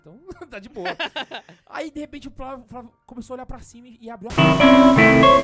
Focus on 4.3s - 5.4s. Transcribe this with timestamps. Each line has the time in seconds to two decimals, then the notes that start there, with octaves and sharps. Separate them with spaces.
4.38 C3 D#3 F#3 E4
4.60 C4 C#4 E4 D5
4.96 C3 D#3 A3 E4
5.23 C5 C#5